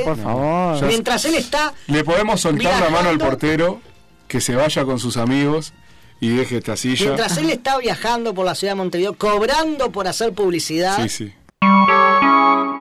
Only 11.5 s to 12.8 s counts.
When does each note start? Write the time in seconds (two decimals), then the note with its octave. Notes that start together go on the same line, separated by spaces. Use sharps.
11.62 G3 C#6
11.88 G4 A4 C#5
12.22 C#4 E4 G#4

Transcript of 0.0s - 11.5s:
No, por favor. Mientras él está. Le podemos soltar la mano al portero que se vaya con sus amigos y deje esta silla. Mientras él está viajando por la ciudad de Montevideo, cobrando por hacer publicidad, Sí, sí.